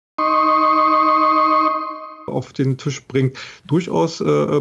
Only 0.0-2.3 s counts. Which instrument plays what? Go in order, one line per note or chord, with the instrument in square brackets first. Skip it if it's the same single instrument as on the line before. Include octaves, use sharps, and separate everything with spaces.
[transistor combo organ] D#4 C6 C#6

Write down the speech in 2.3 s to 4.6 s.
auf den Tisch bringt, durchaus äh,